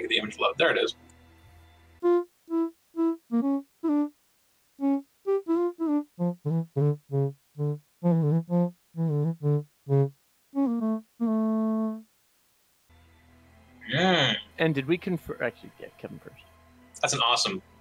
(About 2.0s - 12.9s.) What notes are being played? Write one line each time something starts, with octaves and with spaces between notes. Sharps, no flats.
F4
E4
E4
A#3
C#4
E4
D4
C#4
G4
E4
F4
E4
D4
F3
D3
E3
C#3
D3
C#3
D3
F3
E3
D3
E3
F3
E3
D3
E3
D3
C#3
C#4
A#3
A3
A#3
A3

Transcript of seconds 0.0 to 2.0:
to get the image load. There it is.